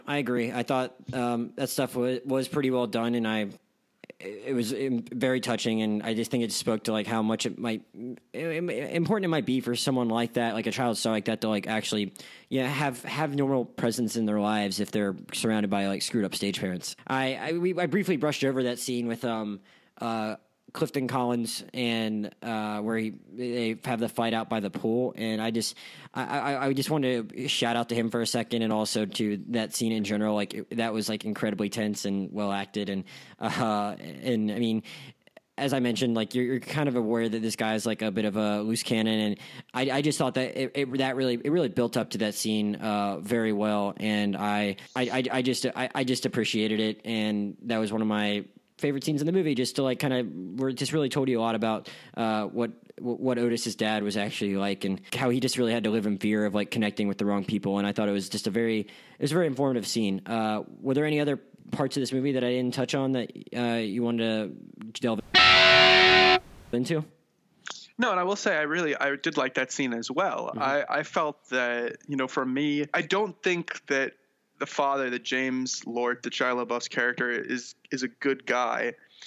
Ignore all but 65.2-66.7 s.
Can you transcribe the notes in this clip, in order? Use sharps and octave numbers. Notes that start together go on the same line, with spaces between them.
F#4 E5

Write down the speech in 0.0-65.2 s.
I agree. I thought um, that stuff was was pretty well done, and I it was um, very touching, and I just think it spoke to like how much it might important it might be for someone like that, like a child star like that, to like actually yeah have have normal presence in their lives if they're surrounded by like screwed up stage parents. I I, we, I briefly brushed over that scene with um uh. Clifton Collins and uh, where he they have the fight out by the pool, and I just I, I, I just wanted to shout out to him for a second, and also to that scene in general. Like it, that was like incredibly tense and well acted, and uh, and I mean as I mentioned, like you're, you're kind of aware that this guy's like a bit of a loose cannon, and I, I just thought that it, it that really it really built up to that scene uh, very well, and I I, I, I just I, I just appreciated it, and that was one of my favorite scenes in the movie. Just to like kind of were just really told you a lot about uh, what what Otis's dad was actually like, and how he just really had to live in fear of like connecting with the wrong people, and I thought it was just a very it was a very informative scene. Uh, were there any other parts of this movie that I didn't touch on that uh, you wanted to delve